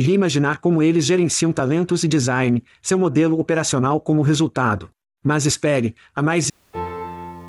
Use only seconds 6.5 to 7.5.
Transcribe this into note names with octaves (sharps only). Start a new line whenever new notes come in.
F2 F3 A4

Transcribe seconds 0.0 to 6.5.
reimaginar como eles gerenciam talentos e design, seu modelo operacional como resultado. Mas espere, há mais